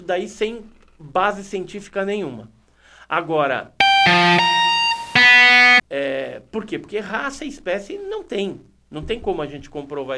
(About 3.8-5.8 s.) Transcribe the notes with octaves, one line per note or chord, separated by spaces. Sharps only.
G5
F3
A#5
B3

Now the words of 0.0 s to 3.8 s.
daí sem base científica nenhuma. Agora,